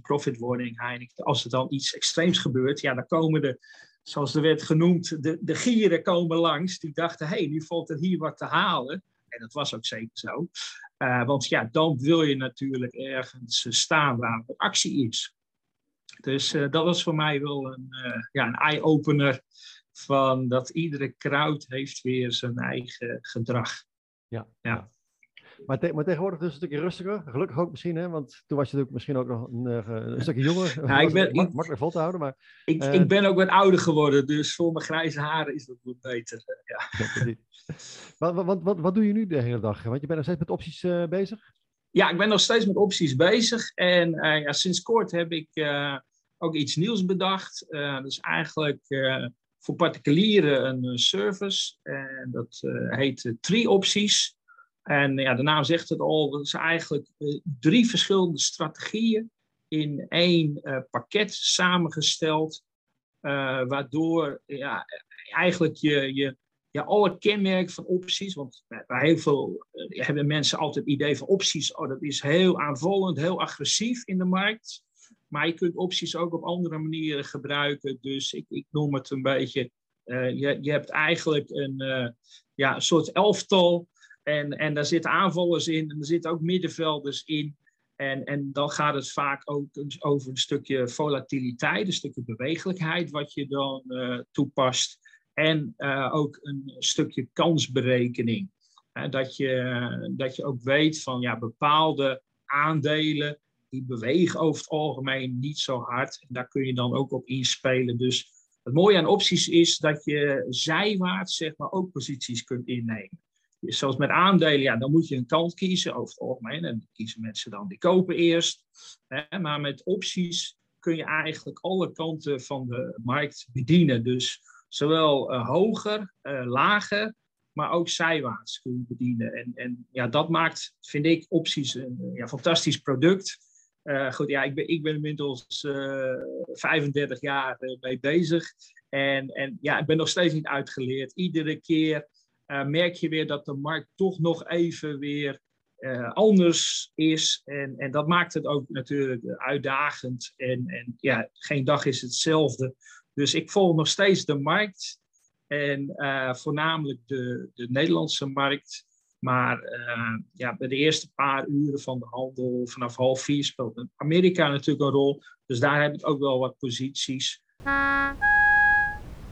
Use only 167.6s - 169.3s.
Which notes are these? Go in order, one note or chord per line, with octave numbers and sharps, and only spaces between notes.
C#4
G#5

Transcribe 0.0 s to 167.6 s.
profit warning Heineken. Als er dan iets extreems gebeurt, ja, dan komen de zoals er werd genoemd, de, de gieren komen langs. Die dachten, hé, hey, nu valt er hier wat te halen. En dat was ook zeker zo. Uh, want ja, dan wil je natuurlijk ergens staan waar er actie is. Dus dat was voor mij wel een, ja, een eye-opener van dat iedere crowd heeft weer zijn eigen gedrag. Ja. ja. Maar, te maar, tegenwoordig dus een stukje rustiger. Gelukkig ook misschien, hè? want toen was je natuurlijk misschien ook nog een, uh, een stukje jonger. Ja, ik ben, mak makkelijk vol te houden. Maar, ik, uh, ik ben ook wat ouder geworden, dus voor mijn grijze haren is dat wat beter. Ja. ja wat, wat, wat, wat, doe je nu de hele dag? Want je bent nog steeds met opties uh, bezig? Ja, ik ben nog steeds met opties bezig. En ja, sinds kort heb ik ook iets nieuws bedacht. dus eigenlijk voor particulieren een service. En dat heet Tree Opties. En ja, de naam zegt het al, dat is eigenlijk drie verschillende strategieën in één pakket samengesteld, waardoor ja, eigenlijk je, je ja, alle kenmerken van opties, want bij heel veel hebben mensen altijd het idee van opties, oh dat is heel aanvallend, heel agressief in de markt. Maar je kunt opties ook op andere manieren gebruiken. Dus ik, ik noem het een beetje, je, je hebt eigenlijk een ja, een soort elftal en, en daar zitten aanvallers in en er zitten ook middenvelders in. En, en dan gaat het vaak ook over een stukje volatiliteit, een stukje bewegelijkheid wat je dan uh, toepast. En uh, ook een stukje kansberekening. Uh, dat, je, dat je ook weet van ja, bepaalde aandelen die bewegen over het algemeen niet zo hard. En daar kun je dan ook op inspelen. Dus het mooie aan opties is dat je zijwaarts zeg maar, ook posities kunt innemen zoals met aandelen, ja, dan moet je een kant kiezen over het algemeen. En kiezen mensen dan die kopen eerst. Hè, maar met opties kun je eigenlijk alle kanten van de markt bedienen. Dus zowel uh, hoger, uh, lager, maar ook zijwaarts kun je bedienen. En, en ja, dat maakt, vind ik, opties een ja, fantastisch product. Uh, goed, ja, ik ben, ik ben inmiddels 35 jaar mee bezig. En, en ja, ik ben nog steeds niet uitgeleerd. Iedere keer merk je weer dat de markt toch nog even weer anders is. En, en dat maakt het ook natuurlijk uitdagend. En, en ja, geen dag is hetzelfde. Dus ik volg nog steeds de markt. En voornamelijk de, de Nederlandse markt. Maar ja, bij de eerste paar uren van de handel, vanaf half vier, speelt Amerika natuurlijk een rol. Dus daar heb ik ook wel wat posities.